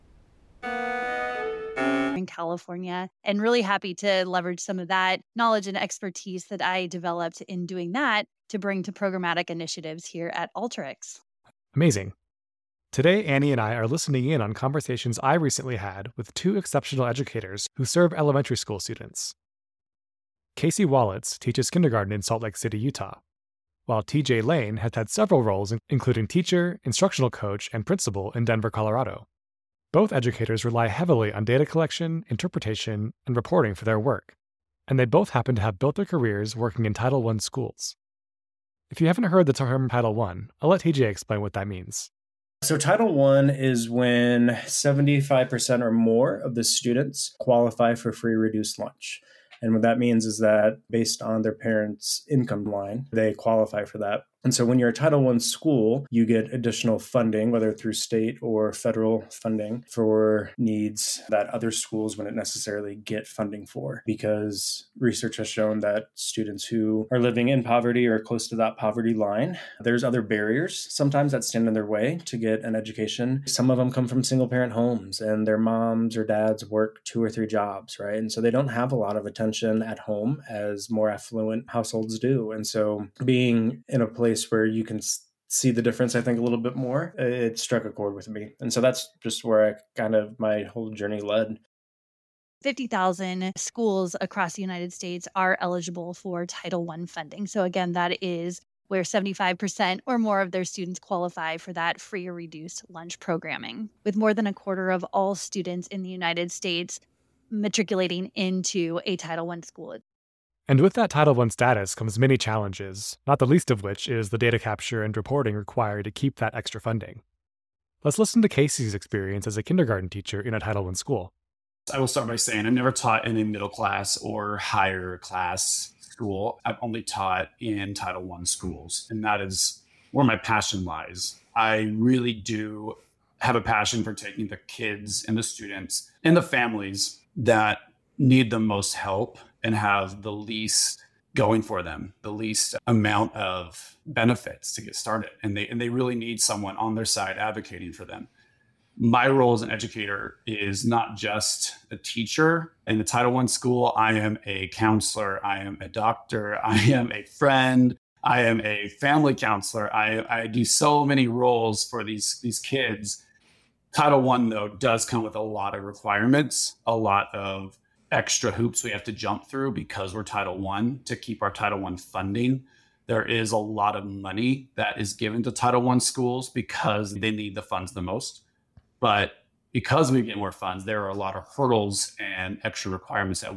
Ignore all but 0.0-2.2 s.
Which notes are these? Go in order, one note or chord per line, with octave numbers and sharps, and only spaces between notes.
A#3 B3
D#5
A4
C3 C#4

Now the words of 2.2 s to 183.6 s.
in California and really happy to leverage some of that knowledge and expertise that I developed in doing that to bring to programmatic initiatives here at Alteryx. Amazing. Today, Annie and I are listening in on conversations I recently had with two exceptional educators who serve elementary school students. Casey Wallets teaches kindergarten in Salt Lake City, Utah, while TJ Lane has had several roles, including teacher, instructional coach, and principal in Denver, Colorado. Both educators rely heavily on data collection, interpretation, and reporting for their work, and they both happen to have built their careers working in Title I schools. If you haven't heard the term Title I, I'll let TJ explain what that means. So, Title One is when 75% or more of the students qualify for free reduced lunch. And what that means is that based on their parents' income line, they qualify for that. And so when you're a Title I school, you get additional funding, whether through state or federal funding for needs that other schools wouldn't necessarily get funding for. Because research has shown that students who are living in poverty or close to that poverty line, there's other barriers sometimes that stand in their way to get an education. Some of them come from single parent homes and their moms or dads work two or three jobs, right? And so they don't have a lot of attention at home as more affluent households do. And so being in a place place where you can see the difference i think a little bit more it struck a chord with me and so that's just where i kind of my whole journey led 50,000 schools across the United States are eligible for Title I funding. So, again, that is where 75% or more of their students qualify for that free or reduced lunch programming, with more than a quarter of all students in the United States matriculating into a Title I school. And with that Title I status comes many challenges, not the least of which is the data capture and reporting required to keep that extra funding. Let's listen to Casey's experience as a kindergarten teacher in a Title I school. I will start by saying I've never taught in a middle class or higher class school. I've only taught in Title I schools, and that is where my passion lies. I really do have a passion for taking the kids and the students and the families that need the most help and have the least going for them, the least amount of benefits to get started. And they and they really need someone on their side advocating for them. My role as an educator is not just a teacher in the Title I school. I am a counselor, I am a doctor, I am a friend, I am a family counselor. I, I do so many roles for these, these kids. Title I, though, does come with a lot of requirements, a lot of extra hoops we have to jump through because we're Title One to keep our Title One funding. There is a lot of money that is given to Title One schools because they need the funds the most. But because we get more funds, there are a lot of hurdles and extra requirements that